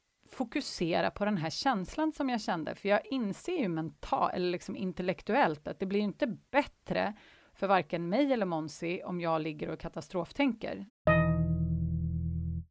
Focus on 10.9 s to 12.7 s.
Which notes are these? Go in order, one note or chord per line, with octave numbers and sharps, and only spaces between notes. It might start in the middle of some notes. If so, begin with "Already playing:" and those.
E1 D#3 E3 D#5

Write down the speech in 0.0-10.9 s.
fokusera på den här känslan som jag kände, för jag inser ju mentalt, eller liksom intellektuellt, att det blir inte bättre för varken mig eller Monsi om jag ligger och katastroftänker.